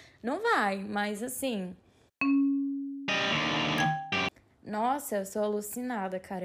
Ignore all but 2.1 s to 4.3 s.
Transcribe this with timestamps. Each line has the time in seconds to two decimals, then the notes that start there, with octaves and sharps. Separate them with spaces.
2.21 C#4
3.08 G3 D#5
3.31 D#2 D3
3.78 G5 G#6
4.13 F#2 G4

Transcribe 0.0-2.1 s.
Não vai, mas assim,